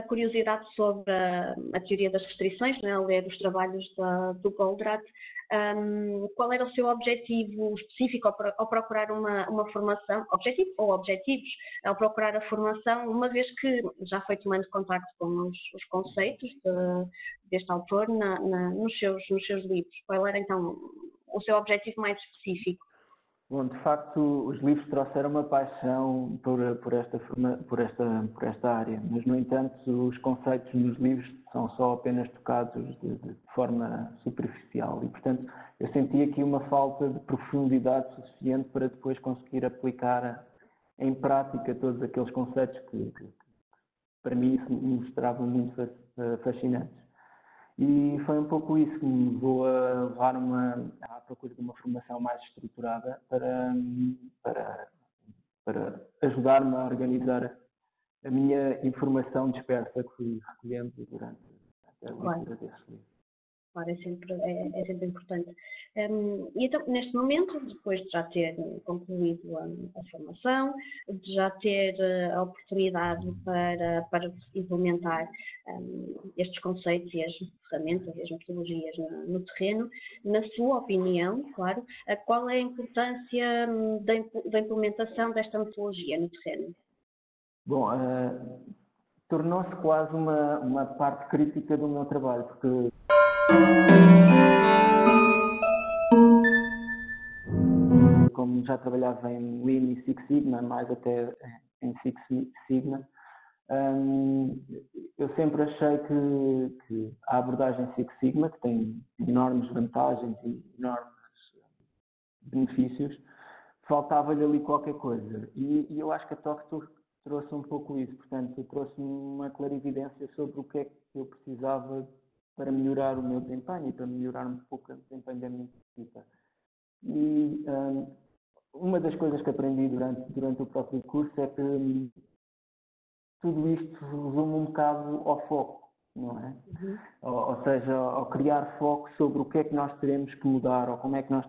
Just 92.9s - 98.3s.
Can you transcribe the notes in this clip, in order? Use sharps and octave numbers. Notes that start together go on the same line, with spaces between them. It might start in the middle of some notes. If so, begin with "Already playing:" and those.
D5 C6 F6
F#3 G3 E4 C#5
F3 G3
C4 D4 D#7
A3
A#3 D#6
E5
A#3
A6
G#1 F2
G1 E2 C3 F#3 B3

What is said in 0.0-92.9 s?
curiosidade sobre a, a teoria das restrições, né, ler os trabalhos da, do Goldratt, um, qual era o seu objetivo específico ao, ao, procurar uma, uma formação, objetivo ou objetivos, ao procurar a formação, uma vez que já foi tomando contato com os, os conceitos de, deste autor na, na, nos, seus, nos seus livros? Qual era então o seu objetivo mais específico? Bom, de facto, os livros trouxeram uma paixão por, por, esta, por, esta, por esta área, mas, no entanto, os conceitos nos livros são só apenas tocados de, de forma superficial e, portanto, eu senti aqui uma falta de profundidade suficiente para depois conseguir aplicar em prática todos aqueles conceitos que, que, que para mim me mostravam muito fascinantes. E foi um pouco isso que me levou a levar uma, à procura de uma formação mais estruturada para, para, para ajudar-me a organizar a minha informação dispersa que fui recolhendo durante a leitura desse livro claro, é sempre, é, é sempre importante. Um, e então, neste momento, depois de já ter concluído a, a formação, de já ter eh, a oportunidade para, para implementar um, estes conceitos e as ferramentas e as metodologias no, no, terreno, na sua opinião, claro, qual é a importância hum, da, da implementação desta metodologia no terreno? Bom, uh tornou-se quase uma, uma parte crítica do meu trabalho, porque